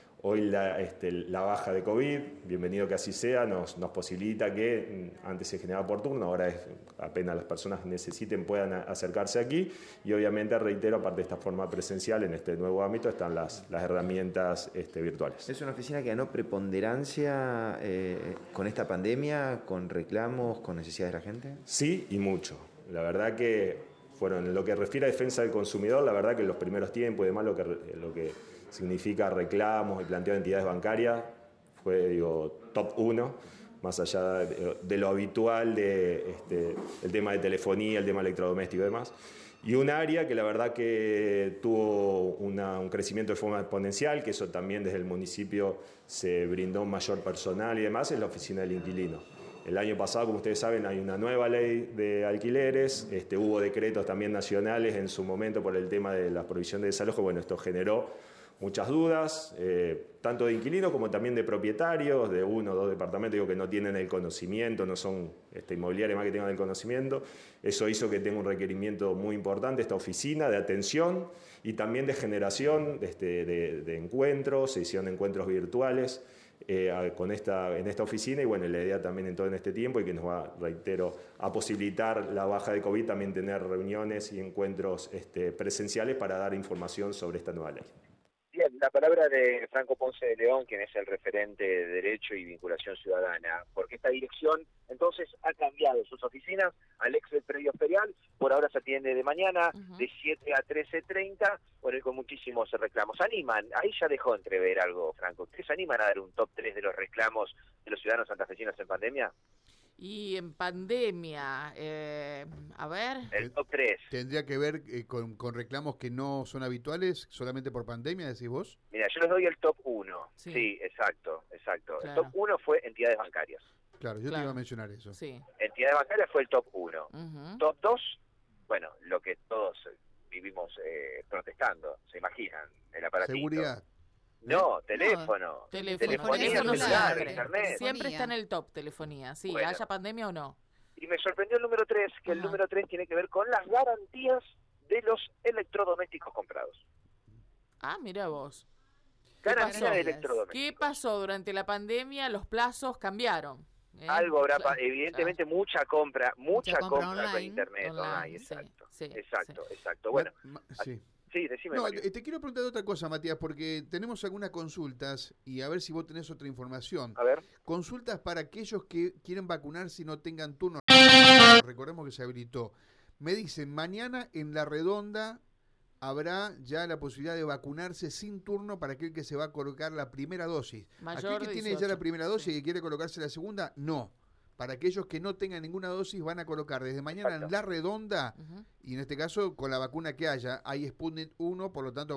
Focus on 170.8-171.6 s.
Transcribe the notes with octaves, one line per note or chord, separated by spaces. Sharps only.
C4
C4
C4
A#3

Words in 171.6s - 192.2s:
Recordemos que se habilitó. Me dicen, mañana en la redonda habrá ya la posibilidad de vacunarse sin turno para aquel que se va a colocar la primera dosis. aquel que tiene ya la primera dosis y quiere colocarse la segunda, no para aquellos que no tengan ninguna dosis van a colocar desde mañana en la redonda y en este caso con la vacuna que haya, hay Sputnik 1, por lo tanto